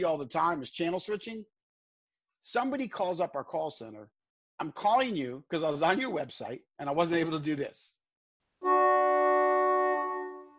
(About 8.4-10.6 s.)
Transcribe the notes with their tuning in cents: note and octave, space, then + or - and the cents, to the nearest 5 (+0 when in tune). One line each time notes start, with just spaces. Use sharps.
D4 +0 F#4 +0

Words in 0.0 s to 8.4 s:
all the time is channel switching. Somebody calls up our call center. I'm calling you because I was on your website and I wasn't able to do this.